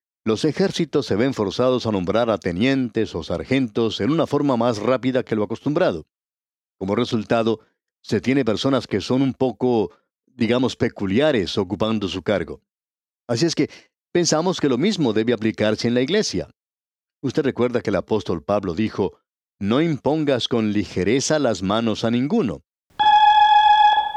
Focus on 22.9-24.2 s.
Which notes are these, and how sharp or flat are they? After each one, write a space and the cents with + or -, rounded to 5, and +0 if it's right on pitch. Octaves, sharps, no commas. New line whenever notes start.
G#5 +25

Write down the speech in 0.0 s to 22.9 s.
los ejércitos se ven forzados a nombrar a tenientes o sargentos en una forma más rápida que lo acostumbrado. Como resultado, se tiene personas que son un poco, digamos, peculiares ocupando su cargo. Así es que pensamos que lo mismo debe aplicarse en la iglesia. Usted recuerda que el apóstol Pablo dijo, no impongas con ligereza las manos a ninguno.